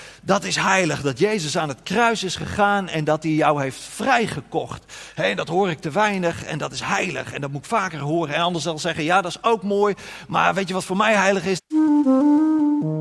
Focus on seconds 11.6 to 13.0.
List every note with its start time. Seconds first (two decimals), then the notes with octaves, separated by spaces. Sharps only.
11.72 D#4
11.88 D4
12.05 C4
12.21 D4
12.38 D#4
12.60 D4
12.82 D#3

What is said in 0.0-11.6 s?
Dat is heilig, dat Jezus aan het kruis is gegaan en dat hij jou heeft vrijgekocht. He, dat hoor ik te weinig en dat is heilig en dat moet ik vaker horen. En anders zal zeggen, ja, dat is ook mooi, maar weet je wat voor mij heilig is?